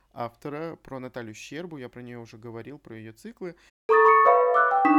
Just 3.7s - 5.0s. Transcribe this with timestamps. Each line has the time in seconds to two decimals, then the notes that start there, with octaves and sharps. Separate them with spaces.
3.89 A4 A#5 C#6 D#6 A6
4.05 B5 C#6 D#6 A6 C#7
4.25 B4 C#5 E5 F5 B5
4.54 D6 E6 F#6
4.71 G5
4.85 D4 D#4 C#6 D#6 B6 E7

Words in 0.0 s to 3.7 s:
автора, про Наталью Щербу, я про нее уже говорил, про ее циклы.